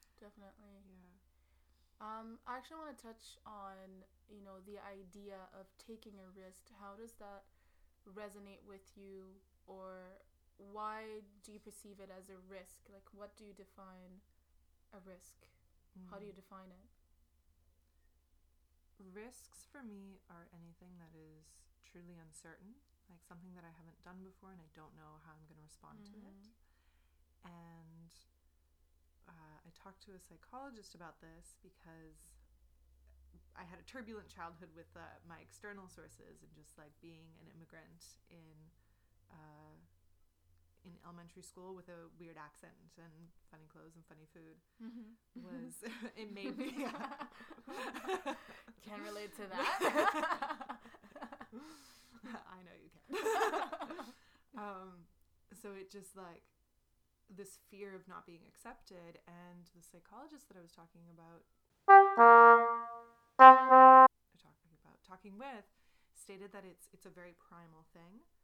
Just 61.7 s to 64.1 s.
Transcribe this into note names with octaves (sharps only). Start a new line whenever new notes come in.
G4
A#3
C4
C4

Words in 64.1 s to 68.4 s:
uh, talking about, talking with, stated that it's it's a very primal thing.